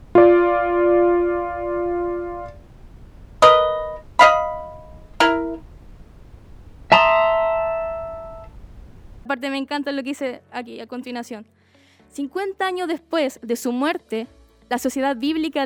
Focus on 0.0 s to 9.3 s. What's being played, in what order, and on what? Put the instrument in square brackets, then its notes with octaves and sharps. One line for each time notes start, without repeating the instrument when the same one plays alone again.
[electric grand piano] F4 D5
[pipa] A#4 B4 D#5
D#5 F5 B5
E4 A#4
[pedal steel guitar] E5 A5 A#5 C6 D#6